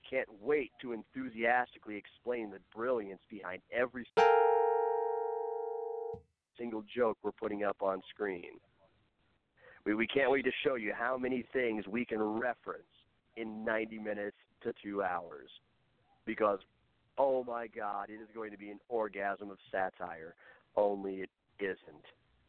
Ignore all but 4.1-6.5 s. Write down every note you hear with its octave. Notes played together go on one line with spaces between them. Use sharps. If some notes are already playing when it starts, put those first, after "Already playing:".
A4 A#4 F5 G5 G#5 A#5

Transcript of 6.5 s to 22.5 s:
single joke we're putting up on screen. We we can't wait to show you how many things we can reference in 90 minutes to 2 hours because oh my god, it is going to be an orgasm of satire. Only it isn't.